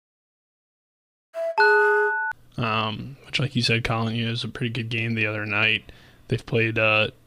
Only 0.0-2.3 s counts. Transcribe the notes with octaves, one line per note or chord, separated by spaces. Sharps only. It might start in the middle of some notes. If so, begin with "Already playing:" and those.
E5
G#4 A5 F#6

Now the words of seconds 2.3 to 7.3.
Um, which, like you said, Colin, you know, was a pretty good game the other night. They've played uh,